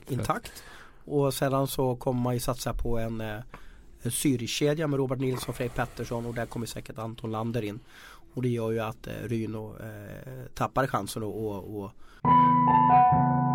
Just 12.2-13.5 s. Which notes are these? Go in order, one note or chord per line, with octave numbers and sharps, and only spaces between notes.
C#3 E3 B3 B5
A5
F#5
C#3 E3 B3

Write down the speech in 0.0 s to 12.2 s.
den intakt. Och sedan så kommer man ju satsa på en, eh, Zürich-kedja med Robert Nilsson och Fredrik Pettersson och där kommer säkert Anton Lander in. Och det gör ju att eh, Ryno eh, tappar chansen och, och